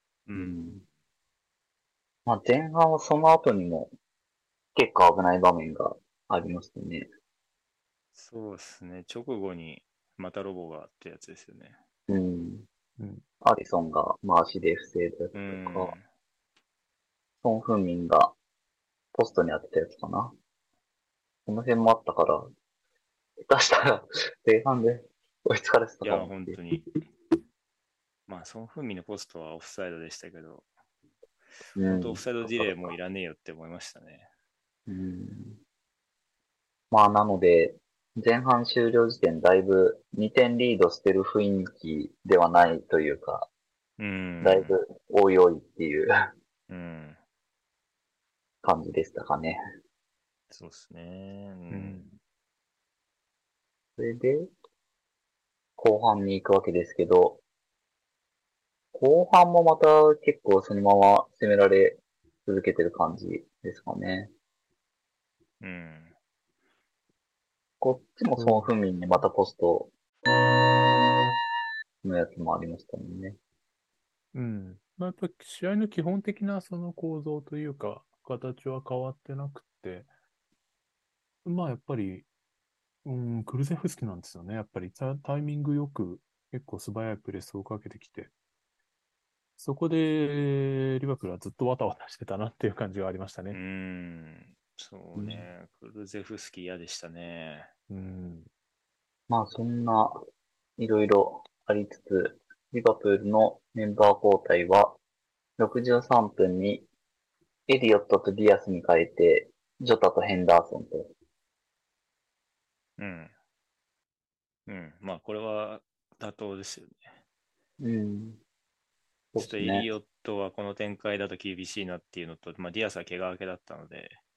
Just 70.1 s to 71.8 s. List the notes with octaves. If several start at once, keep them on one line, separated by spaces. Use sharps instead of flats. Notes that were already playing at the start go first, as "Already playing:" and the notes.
B2 D#4 B4 C#5 A#5 A6